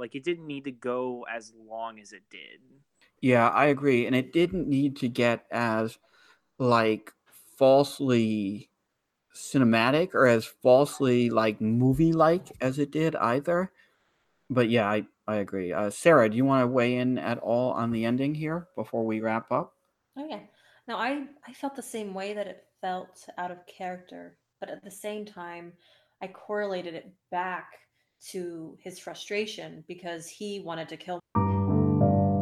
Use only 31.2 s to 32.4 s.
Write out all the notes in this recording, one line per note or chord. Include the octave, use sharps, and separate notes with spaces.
G2 A#5 D6
D3 A3
G2 D5 F5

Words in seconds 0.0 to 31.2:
Like it didn't need to go as long as it did Yeah, I agree. And it didn't need to get as like falsely cinematic or as falsely like movie like as it did either. But yeah, I, I agree. Uh, Sarah, do you want to weigh in at all on the ending here before we wrap up? Oh yeah. No, I I felt the same way that it felt out of character, but at the same time, I correlated it back to his frustration because he wanted to kill